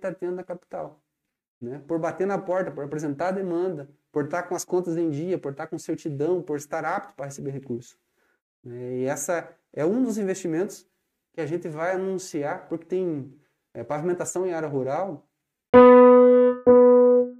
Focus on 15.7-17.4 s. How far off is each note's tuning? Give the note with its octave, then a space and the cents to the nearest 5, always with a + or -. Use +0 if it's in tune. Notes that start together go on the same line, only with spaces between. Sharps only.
B3 +10
B3 +0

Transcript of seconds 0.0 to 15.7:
está tendo na capital. Né? Por bater na porta, por apresentar a demanda, por estar com as contas em dia, por estar com certidão, por estar apto para receber recurso. Né? E essa é um dos investimentos que a gente vai anunciar, porque tem é, pavimentação em área rural,